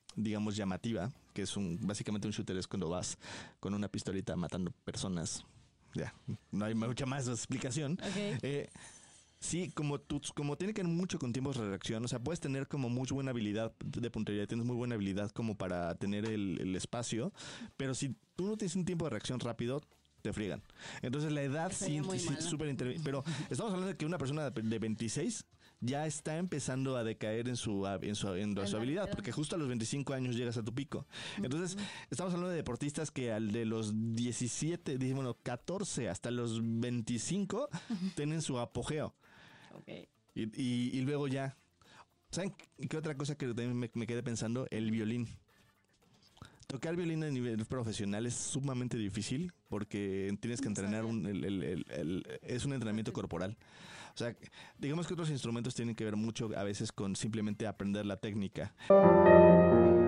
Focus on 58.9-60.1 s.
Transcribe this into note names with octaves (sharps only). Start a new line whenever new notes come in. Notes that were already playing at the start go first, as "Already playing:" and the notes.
Already playing: G3 D5
F2
F2 D#5
F2
A#2